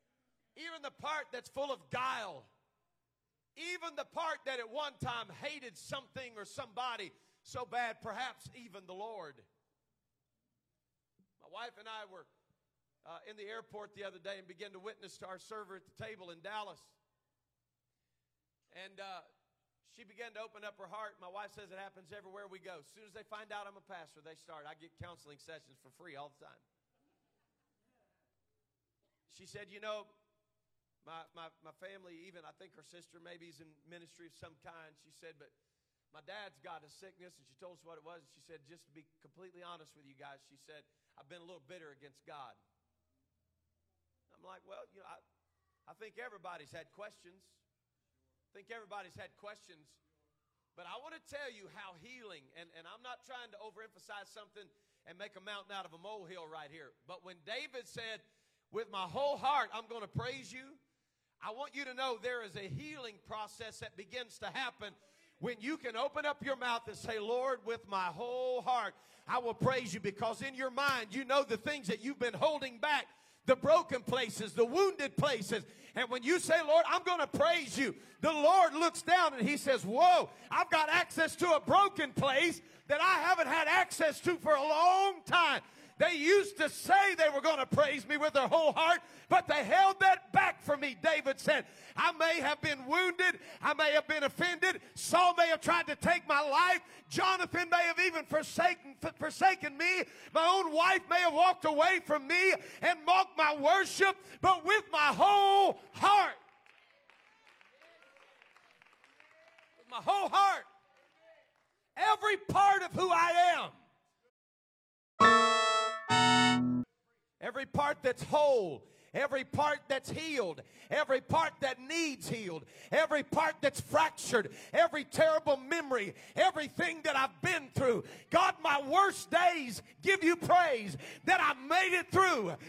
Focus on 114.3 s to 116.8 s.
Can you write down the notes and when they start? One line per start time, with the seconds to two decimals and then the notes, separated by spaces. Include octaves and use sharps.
115.21 A#3 A4 E5 C#6 E6 A6
116.10 E2 B2 A4 F#5 A#5